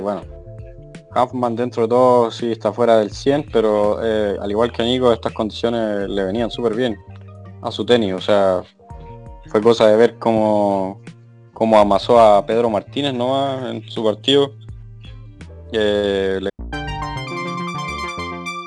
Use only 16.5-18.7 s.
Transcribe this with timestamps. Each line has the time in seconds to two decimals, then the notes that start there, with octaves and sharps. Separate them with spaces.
16.59 A#1
16.73 D3 G5
16.87 G1 A#5
17.02 D3 C6
17.16 C3 C6
17.27 F3 D6
17.36 C6
17.45 F3 D6
17.57 F3 C6
17.67 D6
17.74 D3 C6
17.88 D2 D6
17.98 C6
18.03 F3 D6
18.17 F2 C6
18.31 F3
18.46 D6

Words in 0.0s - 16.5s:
bueno, Kaufman dentro de todo sí está fuera del 100, pero eh, al igual que Nico, estas condiciones le venían súper bien a su tenis. O sea, fue cosa de ver cómo, cómo amasó a Pedro Martínez ¿no? en su partido le